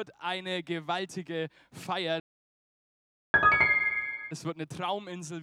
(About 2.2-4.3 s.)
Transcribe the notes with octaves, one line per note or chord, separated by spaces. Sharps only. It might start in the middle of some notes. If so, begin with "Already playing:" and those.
G#6
D#6
C#7
C7